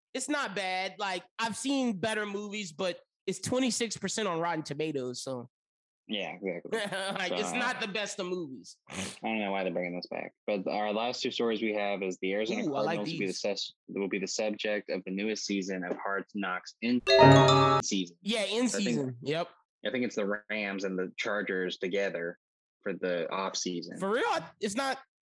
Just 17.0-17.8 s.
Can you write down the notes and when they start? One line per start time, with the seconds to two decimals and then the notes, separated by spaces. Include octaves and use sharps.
17.07 G4 C#5 E5
17.19 C#3 D#5 A#5
17.32 C#6 D#6
17.48 G#5 D6 E6